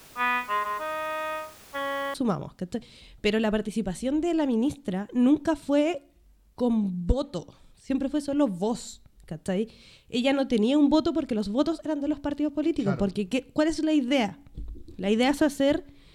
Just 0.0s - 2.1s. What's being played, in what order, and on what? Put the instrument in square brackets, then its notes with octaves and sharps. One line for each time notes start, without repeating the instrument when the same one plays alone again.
[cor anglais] B3
G#3
G#3
D#4
C#4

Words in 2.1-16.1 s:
sumamos. Pero la participación de la ministra nunca fue con voto. Siempre fue solo voz. ¿cachai? Ella no tenía un voto porque los votos eran de los partidos políticos. Porque ¿qué, ¿cuál es la idea? La idea es hacer